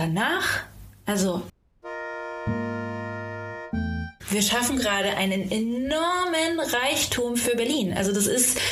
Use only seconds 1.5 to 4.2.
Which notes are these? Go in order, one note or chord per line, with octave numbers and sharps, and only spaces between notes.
F4 A#4 D#5
G#2 G#3 A#3
E2 A3 G5